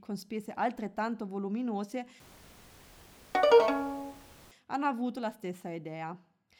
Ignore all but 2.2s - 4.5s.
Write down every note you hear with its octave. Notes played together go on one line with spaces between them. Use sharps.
F#4
D5
A#4
A3
C#4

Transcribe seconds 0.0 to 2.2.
con spese altrettanto voluminose